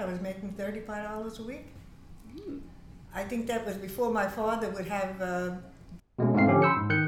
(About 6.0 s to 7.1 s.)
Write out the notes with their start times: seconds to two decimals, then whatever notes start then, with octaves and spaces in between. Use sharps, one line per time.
6.19 B2 G#3 A3 C#4
6.34 G#2 A3 C4 F5 C7
6.47 D3 F3 C#4 G4
6.62 B5 C6 E6 G6 C#7
6.76 G#2
6.90 D#3 F#6 G6 C#7